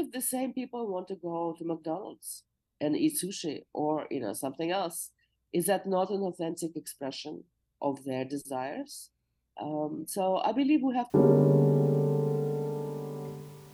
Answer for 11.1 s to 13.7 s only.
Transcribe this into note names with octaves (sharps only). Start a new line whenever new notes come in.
D3 G3 G#3 A#3 B3 C#4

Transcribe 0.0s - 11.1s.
if the same people want to go to McDonald's and eat sushi or, you know, something else? Is that not an authentic expression of their desires? Um, so I believe we have